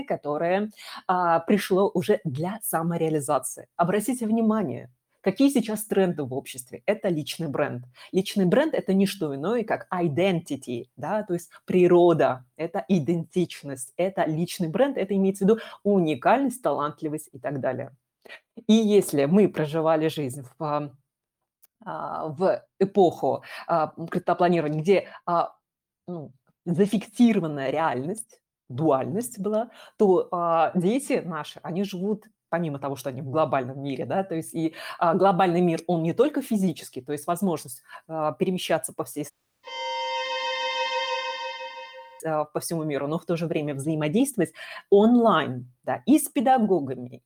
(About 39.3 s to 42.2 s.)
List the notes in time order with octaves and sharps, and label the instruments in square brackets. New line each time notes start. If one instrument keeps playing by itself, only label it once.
[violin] C5 A#5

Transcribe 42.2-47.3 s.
а, по всему миру, но в то же время взаимодействовать онлайн, да, и с педагогами,